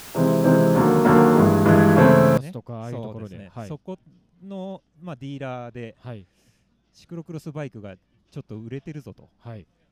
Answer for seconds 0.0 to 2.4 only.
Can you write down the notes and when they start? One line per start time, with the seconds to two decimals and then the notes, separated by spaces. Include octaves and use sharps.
0.15 C3 E3 G#3 C4
0.44 C3 E3 G#3 C4
0.75 D#2 D3 F#3 A#3
1.05 D#2 D3 F#3 A#3
1.35 G2 E3 G#3
1.65 G2 E3 G#3
1.96 C#3 E3 A3 C4 E4